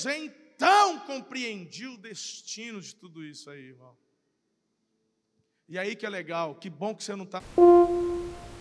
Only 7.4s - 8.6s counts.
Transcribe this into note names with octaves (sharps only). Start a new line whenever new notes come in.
F4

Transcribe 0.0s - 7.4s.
então compreendi o destino de tudo isso aí, irmão. E aí que é legal, que bom que você não está